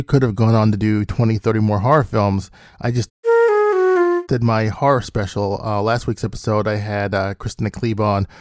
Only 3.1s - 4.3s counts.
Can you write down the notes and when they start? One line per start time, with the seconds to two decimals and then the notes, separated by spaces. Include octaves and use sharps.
3.25 A#4
3.48 G#4
3.73 F#4
3.97 F4